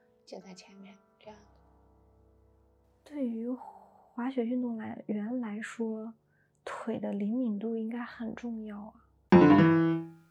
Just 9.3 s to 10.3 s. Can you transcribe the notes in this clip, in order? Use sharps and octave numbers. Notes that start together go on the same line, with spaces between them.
F2
D3
G2
E3